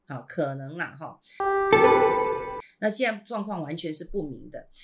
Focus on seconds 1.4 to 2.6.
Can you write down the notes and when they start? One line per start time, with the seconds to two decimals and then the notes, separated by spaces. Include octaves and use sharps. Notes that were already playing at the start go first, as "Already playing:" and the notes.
Already playing: G4
1.73 A4
1.84 B4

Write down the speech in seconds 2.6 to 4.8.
那现在状况完全是不明的。